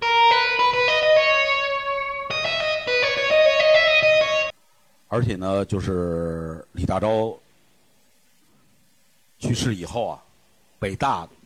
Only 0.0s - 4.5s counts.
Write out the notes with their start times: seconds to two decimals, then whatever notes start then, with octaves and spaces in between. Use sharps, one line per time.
0.02 A#4
0.31 B4
0.59 B4
0.73 B4
0.88 D#5
1.03 D#5
1.17 C#5
2.31 D#5
2.45 E5
2.60 D#5
2.87 B4
3.02 C#5
3.17 C#5
3.31 D#5
3.46 C#5
3.59 D#5
3.74 E5
3.88 D#5
4.03 D#5
4.21 C#5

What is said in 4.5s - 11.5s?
而且呢，就是李大钊去世以后啊，北大